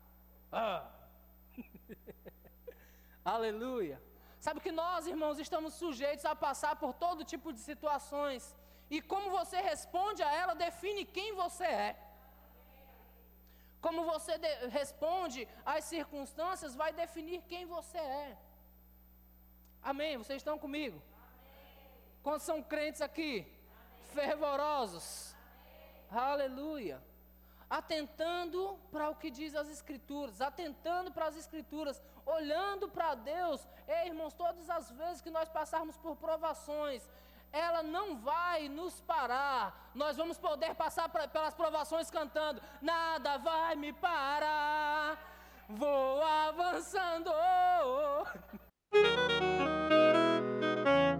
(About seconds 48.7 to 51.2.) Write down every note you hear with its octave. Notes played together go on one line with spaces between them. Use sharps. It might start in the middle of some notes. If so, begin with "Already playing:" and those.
D#2 D#3 F#3 G#4
A#4
B4
A#4
F#4
C#4
D#4
B2 G#3 B3 D#4
E4
D#4
D#4
E2 C#3 E3 C#4